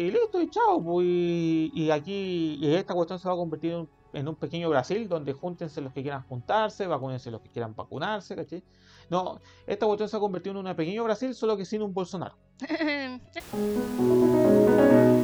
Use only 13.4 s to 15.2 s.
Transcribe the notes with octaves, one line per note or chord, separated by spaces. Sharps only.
G#3 G#4
B3
B2 F#4
E4
B2 E4
D#4
G#3 C#4
D#4
B3 D#4
C#4
B2 D#4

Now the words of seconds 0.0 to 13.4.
y listo, y chao. pues, y, y aquí, y esta cuestión se va a convertir en un, en un pequeño Brasil donde júntense los que quieran juntarse, vacúnense los que quieran vacunarse, ¿cachai? No, esta cuestión se va a convertir en un pequeño Brasil, solo que sin un Bolsonaro. Eh,